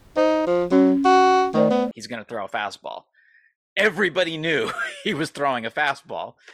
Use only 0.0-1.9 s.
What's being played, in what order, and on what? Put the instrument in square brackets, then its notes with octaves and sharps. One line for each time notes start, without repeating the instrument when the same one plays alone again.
[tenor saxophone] D#4 [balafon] C5
[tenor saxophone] F3
[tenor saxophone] F#3 [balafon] C#4
[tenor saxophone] F#4
[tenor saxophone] D#3 [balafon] A3 C5 D5
[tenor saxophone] B3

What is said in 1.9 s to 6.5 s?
He's going to throw a fastball. Everybody knew he was throwing a fastball.